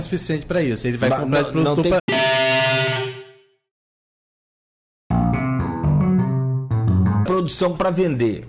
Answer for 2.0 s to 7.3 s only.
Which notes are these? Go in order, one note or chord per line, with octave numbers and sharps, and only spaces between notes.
G4 E5
A#1
C3
E2
G1
F#3
C3
A2
F#2
G#2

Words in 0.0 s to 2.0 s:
o suficiente para isso. Ele vai mas, comprar não, não tem pra...